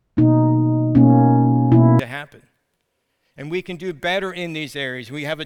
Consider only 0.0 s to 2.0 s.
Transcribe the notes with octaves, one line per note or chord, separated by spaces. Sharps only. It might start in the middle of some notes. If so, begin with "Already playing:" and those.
B2 A#3 D#4
B2 A#3 C#4
B2 A#3 E4